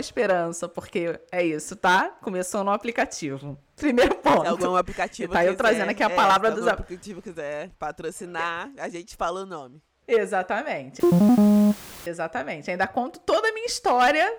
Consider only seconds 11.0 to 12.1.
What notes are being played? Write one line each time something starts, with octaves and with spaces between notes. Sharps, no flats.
F4
F3
G#3
B3
G#3